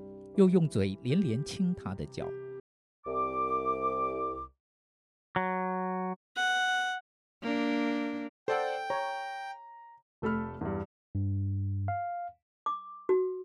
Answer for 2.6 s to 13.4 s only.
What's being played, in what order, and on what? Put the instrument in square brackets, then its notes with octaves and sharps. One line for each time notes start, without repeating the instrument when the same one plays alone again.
[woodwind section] C2 D6
[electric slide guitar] F#3
[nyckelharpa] F#5
[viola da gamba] A#3 D4
[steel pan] A4 [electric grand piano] C5 D5 F#5 [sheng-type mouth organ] G5
[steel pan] C#5 [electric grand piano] A#5
[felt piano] F1 A3 A4 B5 F6
E2 G2
[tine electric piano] G2
F5
[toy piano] D6
F#4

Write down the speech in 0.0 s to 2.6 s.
又用嘴连连亲他的脚，